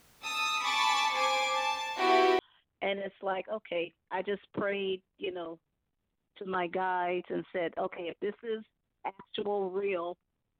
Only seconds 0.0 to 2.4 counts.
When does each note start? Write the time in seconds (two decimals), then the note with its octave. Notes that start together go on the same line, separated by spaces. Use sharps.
0.22 A5 D#6 E6
0.60 G#5 A5 B5 C#6 D6
1.12 C5 G#5 D6
1.54 A5
1.97 B3 E4 F#4 G4